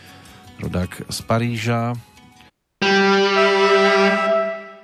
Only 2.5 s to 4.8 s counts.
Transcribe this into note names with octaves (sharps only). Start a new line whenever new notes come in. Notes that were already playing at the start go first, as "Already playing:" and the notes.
G3
E5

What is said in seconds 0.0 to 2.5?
rodák z Paríža,